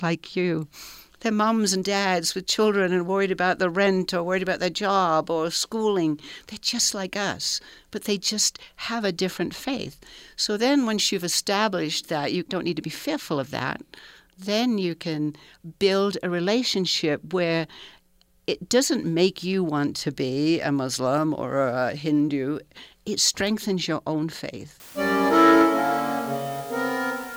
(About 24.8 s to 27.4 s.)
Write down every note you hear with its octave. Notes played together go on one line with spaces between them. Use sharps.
F#2 G3 C#4 D5
C#4 E4 A4 A#4
D3 A#3 C#4
C#3
B3 C4 A#4